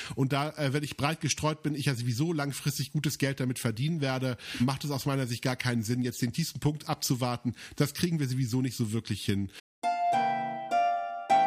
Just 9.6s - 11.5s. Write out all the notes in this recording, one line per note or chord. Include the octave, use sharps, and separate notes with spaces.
F5 A5
C#3 E3 A#3 E5 G5
D5 F5
E3 A3 C#4 E5 G5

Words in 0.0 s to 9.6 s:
und da, äh, wenn ich breit gestreut bin, ich ja sowieso langfristig gutes Geld damit verdienen werde, macht es aus meiner Sicht gar keinen Sinn, jetzt den tiefsten Punkt abzuwarten. Das kriegen wir sowieso nicht so wirklich hin.